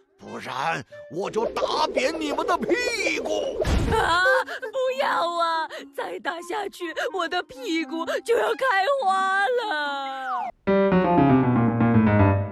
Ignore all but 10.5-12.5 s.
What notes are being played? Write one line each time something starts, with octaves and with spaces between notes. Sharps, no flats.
G3
F#3
F3
C#3
C3
B2
A#2
A#2
A#2
A2
G#2
G2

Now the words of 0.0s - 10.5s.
不然我就打扁你们的屁股！啊！不要啊！再打下去，我的屁股就要开花了！